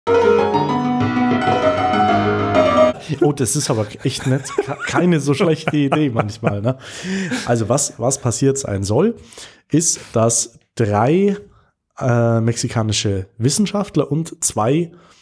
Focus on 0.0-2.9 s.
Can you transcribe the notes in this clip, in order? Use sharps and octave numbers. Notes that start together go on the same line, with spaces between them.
F#2 A#4
B4
G#3 A#4
F#3 G#5
D3 A#5
B3 B5
B3
B1
B3
F1
F#5
F1 B4
F#2 D#5
F#2 F#5
G#2 F#5
G#1 F5
G#3
F#2
F2 D#5
B3 D5
D#5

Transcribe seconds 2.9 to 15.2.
Oh, das ist aber echt nett. Ke- Keine so schlechte Idee manchmal. Ne? Also was, was passiert sein soll, ist, dass drei äh, mexikanische Wissenschaftler und zwei